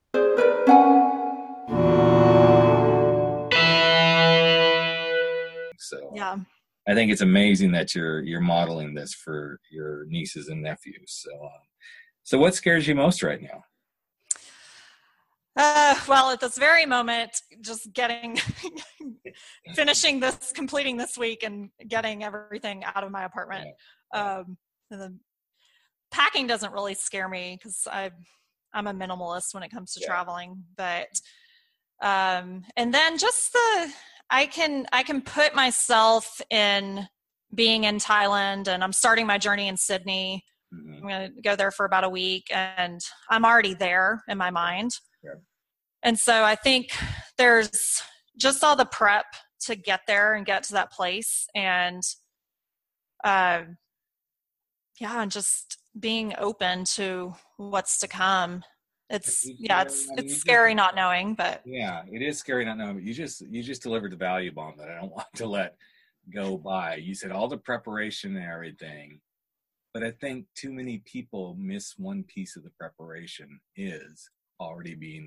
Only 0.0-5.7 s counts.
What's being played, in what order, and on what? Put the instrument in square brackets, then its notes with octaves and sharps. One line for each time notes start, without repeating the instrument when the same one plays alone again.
[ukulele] G#4 C5 D5
A#4 B4 C#5 D5
C#4 F#5 G#5
[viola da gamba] E2 A#2 F#4 [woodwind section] D3
[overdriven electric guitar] B4 E5